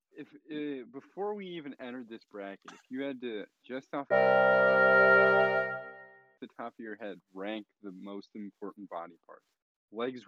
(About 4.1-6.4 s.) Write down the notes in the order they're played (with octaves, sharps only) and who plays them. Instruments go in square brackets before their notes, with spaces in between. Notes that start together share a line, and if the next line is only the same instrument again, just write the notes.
[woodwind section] C3 G3 A#4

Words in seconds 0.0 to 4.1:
if uh, before we even entered this bracket, if you had to just off